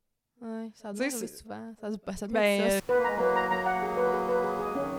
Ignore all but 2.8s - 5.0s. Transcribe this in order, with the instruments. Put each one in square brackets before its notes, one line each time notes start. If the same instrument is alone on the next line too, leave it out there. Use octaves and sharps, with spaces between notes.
[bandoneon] B3 [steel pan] B4
[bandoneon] A#3
[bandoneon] G#3 [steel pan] A#5
[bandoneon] F#3 A#3 [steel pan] B4
[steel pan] A#5
[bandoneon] F#3 A#3 [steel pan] A#5
[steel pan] F#5
G#4
B4
G#4
B4
G#4
G#4
[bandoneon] G#3
[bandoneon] D#3 F#3 [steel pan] C#4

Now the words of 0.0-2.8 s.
Ouais, ça doit arriver souvent. Ça, doit- ça doit Ben, ça.